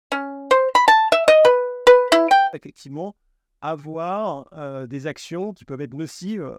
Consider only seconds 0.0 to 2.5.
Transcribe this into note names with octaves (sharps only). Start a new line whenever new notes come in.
C#4
C5
B5
A5
E5
D#5
B4
B4
E4
G5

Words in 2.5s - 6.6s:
effectivement, avoir des actions qui peuvent être nocives